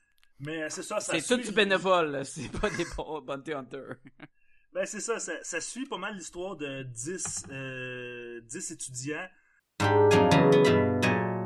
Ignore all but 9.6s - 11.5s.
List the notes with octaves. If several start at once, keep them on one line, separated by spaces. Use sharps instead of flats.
G#2 D4 G4
F2 F#3 D4 D#4 F5 G#5
C#3 E3 F#3 B3
B3
G2 B2 E5 F5 B5
A#2 F#3 A3 D#5 G#5 A5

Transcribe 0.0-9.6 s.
Mais c'est ça, ça C'est tout du bénévole, c'est pas des bons bounty hunters. Ben c'est ça, ça, suit pas mal l'histoire de 10, euh, 10 étudiants